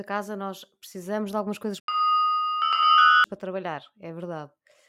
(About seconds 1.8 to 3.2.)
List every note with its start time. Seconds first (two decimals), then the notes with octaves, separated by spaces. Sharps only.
1.88 D#6
2.62 E6
2.73 D#6
2.83 E6
2.98 F#6